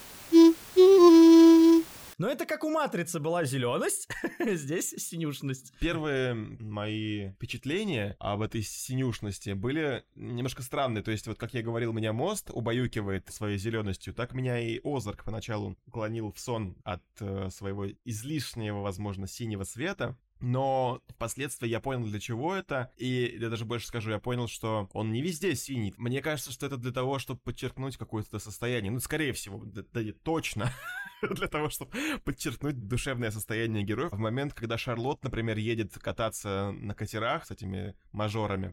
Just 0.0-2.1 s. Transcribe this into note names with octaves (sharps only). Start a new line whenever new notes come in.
E4
F#4
G4
F4
E4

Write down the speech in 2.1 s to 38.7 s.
Но это как у Матрицы была зеленость, здесь синюшность. Первые мои впечатления об этой синюшности были немножко странные. То есть, вот как я говорил, меня мост убаюкивает своей зеленостью, так меня и Озарк поначалу клонил в сон от э, своего излишнего, возможно, синего цвета. Но впоследствии я понял, для чего это, и я даже больше скажу, я понял, что он не везде синий. Мне кажется, что это для того, чтобы подчеркнуть какое-то состояние. Ну, скорее всего, да, да точно. для того, чтобы подчеркнуть душевное состояние героев. В момент, когда Шарлот, например, едет кататься на катерах с этими мажорами.